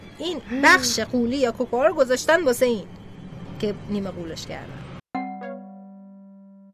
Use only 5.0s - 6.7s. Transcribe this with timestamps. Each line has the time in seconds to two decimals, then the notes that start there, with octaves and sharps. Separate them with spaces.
5.15 G3 C4 F#5
5.41 B3 C#5 F5